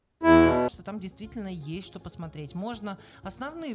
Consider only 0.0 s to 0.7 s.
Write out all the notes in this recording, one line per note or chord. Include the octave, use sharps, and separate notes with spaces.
E2 E4
B2